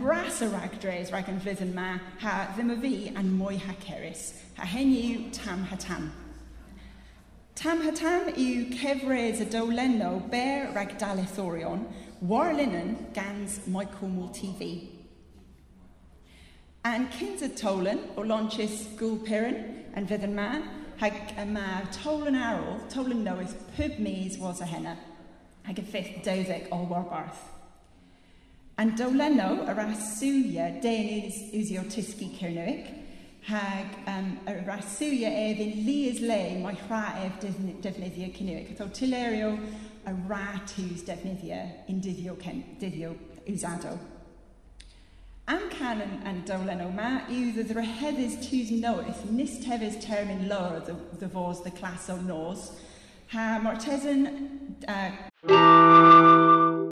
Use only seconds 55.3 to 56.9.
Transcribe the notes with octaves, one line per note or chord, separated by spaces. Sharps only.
E3 G4 A5 A#5 D6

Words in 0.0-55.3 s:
bras y ragdres rag yn fydd ma ha ddim y fi yn mwy ha ceris. Ha hen yw tam ha tam. Tam hatam yw cefres y dowlenno ber rag dalethorion, warlinan gans Michael Moore TV. And y tolen o lonchis yn and fyddyn man, hag y ma tolan arol, tolen noeth pub mis was a henna, hag y ffith dewddeg o warbarth. And dowlenno ar asuia denydd usiotisgi Cernywig, hag um, y rasiwia in lias le mae rha ef defnyddio cynnig. Oedd tilerio y rha tŵs defnyddio yn dyddio, dyddio. Am canon yn dolen o ma yw ddydd reheddys tŵs noeth nis tefys termyn lawr the, the clas o nos. Ha mortesyn uh,